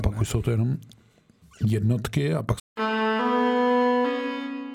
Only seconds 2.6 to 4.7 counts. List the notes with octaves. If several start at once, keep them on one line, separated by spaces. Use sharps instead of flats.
A3
B3
C#4